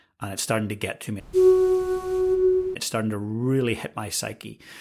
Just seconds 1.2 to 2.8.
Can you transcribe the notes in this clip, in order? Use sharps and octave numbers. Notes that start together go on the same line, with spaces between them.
F#4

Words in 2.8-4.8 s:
It's starting to really hit my psyche.